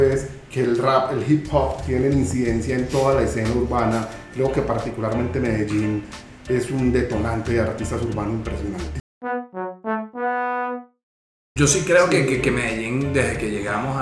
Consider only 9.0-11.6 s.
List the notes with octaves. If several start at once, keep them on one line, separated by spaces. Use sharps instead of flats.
B3
F#3
A3
B3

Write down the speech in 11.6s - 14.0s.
Yo sí creo Que, que, Medellín, desde que llegamos,